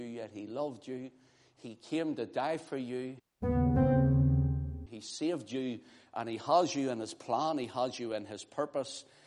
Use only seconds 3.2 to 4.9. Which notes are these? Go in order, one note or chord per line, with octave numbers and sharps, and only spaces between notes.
D#2 C#3 B3
C4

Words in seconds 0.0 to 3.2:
yet He loved you. He came to die for you.